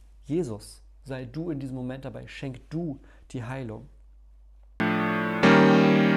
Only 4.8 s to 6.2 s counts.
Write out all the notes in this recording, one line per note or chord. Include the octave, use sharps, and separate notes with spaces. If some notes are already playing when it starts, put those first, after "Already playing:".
Already playing: A2 F3 A3 D4
D#3 G3 A#3 C#4